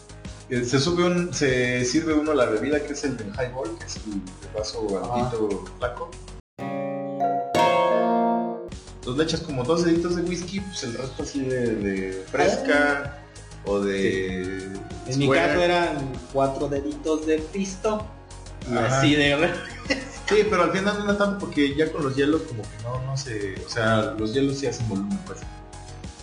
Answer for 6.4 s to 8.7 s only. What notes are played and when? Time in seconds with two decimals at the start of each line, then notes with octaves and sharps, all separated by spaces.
6.59 C#3 G3
7.20 B4 F5
7.55 F3 E4 C5 C#5 D#5 F#5 A#5
7.91 A#3 D#5